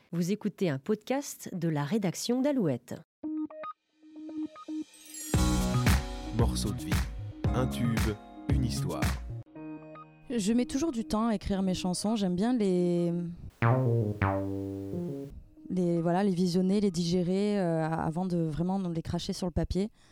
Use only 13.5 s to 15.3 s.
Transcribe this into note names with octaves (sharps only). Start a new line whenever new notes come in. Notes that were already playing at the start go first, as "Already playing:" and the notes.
A#2
C3
A#2
G#2
G2
F3
C#3